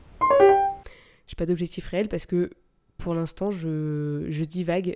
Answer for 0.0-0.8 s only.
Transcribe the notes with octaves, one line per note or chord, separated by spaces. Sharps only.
C6
C#5
G4
G5